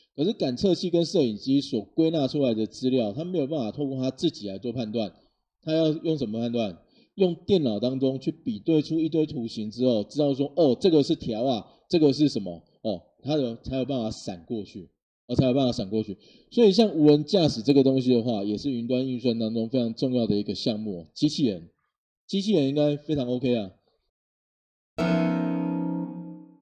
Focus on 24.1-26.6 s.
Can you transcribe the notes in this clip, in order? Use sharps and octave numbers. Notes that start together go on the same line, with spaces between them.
F3 B3 C#4 D#4 A#4 E5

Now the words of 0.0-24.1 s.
可是感测器跟摄影机所归纳出来的资料，它没有办法透过它自己来做判断。它要用什么判断？用电脑当中去比对出一堆图形之后，知道说哦，这个是条啊，这个是什么？哦，它有才有办法闪过去。哦才有办法闪过去，所以像无人驾驶这个东西的话，也是云端运算当中非常重要的一个项目。机器人，机器人应该非常 OK 啊。